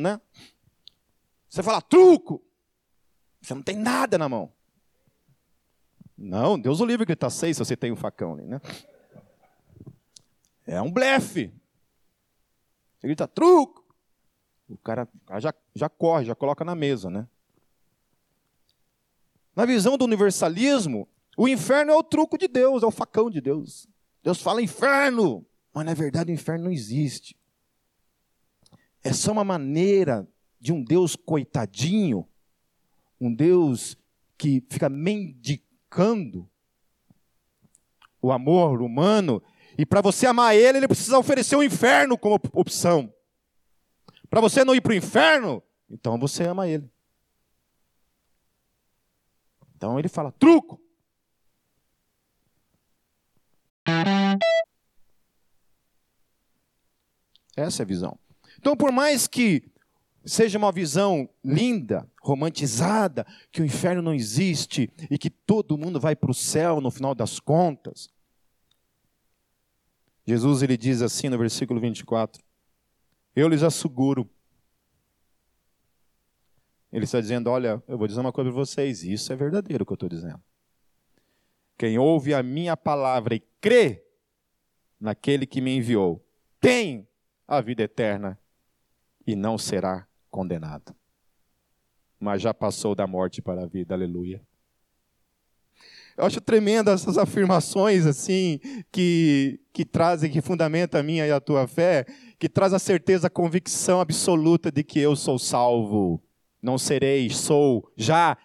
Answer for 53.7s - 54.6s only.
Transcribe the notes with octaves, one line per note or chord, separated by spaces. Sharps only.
E3
G3
E5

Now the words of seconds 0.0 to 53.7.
né? Você fala truco, você não tem nada na mão. Não, Deus o livre gritar seis se você tem um facão ali, né? É um blefe. Você grita truco. O cara, o cara já, já corre, já coloca na mesa, né? Na visão do universalismo, o inferno é o truco de Deus, é o facão de Deus. Deus fala inferno, mas na verdade o inferno não existe. É só uma maneira de um Deus coitadinho, um Deus que fica mendicando o amor humano, e para você amar ele, ele precisa oferecer o inferno como opção. Para você não ir para o inferno, então você ama ele. Então ele fala: truco.